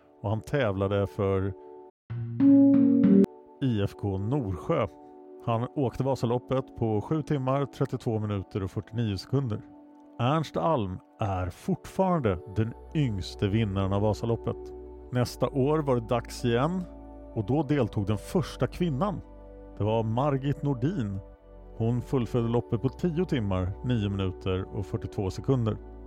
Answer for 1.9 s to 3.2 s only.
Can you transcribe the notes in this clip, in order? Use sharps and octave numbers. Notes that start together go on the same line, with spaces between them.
A#2
C#4
A#3
G3